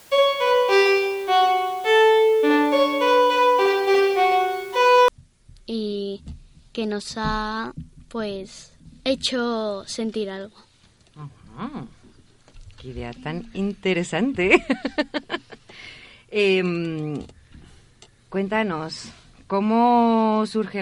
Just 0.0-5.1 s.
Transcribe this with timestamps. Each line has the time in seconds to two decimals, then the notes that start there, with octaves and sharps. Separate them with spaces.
0.12 C#5
0.40 B4
0.70 G4
1.27 F#4
1.85 A4
2.43 D4
2.72 C#5
3.01 B4
3.30 B4
3.59 G4
3.87 G4
4.16 F#4
4.74 B4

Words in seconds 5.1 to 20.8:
y que nos ha pues hecho sentir algo. Ah, qué idea tan interesante. Em, cuéntanos, ¿cómo surge